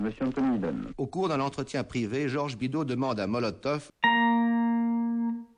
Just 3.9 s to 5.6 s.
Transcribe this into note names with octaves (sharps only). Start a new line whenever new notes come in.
A#3 A#5